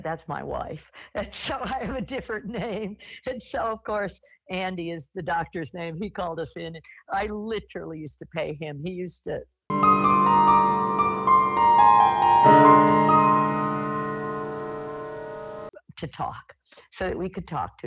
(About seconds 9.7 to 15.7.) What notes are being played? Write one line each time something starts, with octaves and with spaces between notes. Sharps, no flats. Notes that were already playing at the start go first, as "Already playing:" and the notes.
Already playing: D3 G3 C6
D#6
D6
A#5
D6
D6
C6
A#5
G#5
G5
A#5
D3 G#3 A#5
C6
A#5
D#6